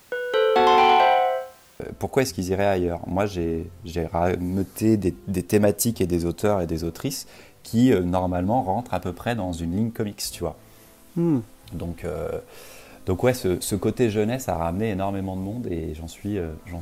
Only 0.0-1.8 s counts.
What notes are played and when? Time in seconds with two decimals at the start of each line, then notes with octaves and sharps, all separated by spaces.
0.12 B4
0.34 A4 C5
0.56 B3 F#4 A4 F#5 A5
0.67 A5 C6
0.78 G5 B5
0.89 F#5
1.00 C5 E5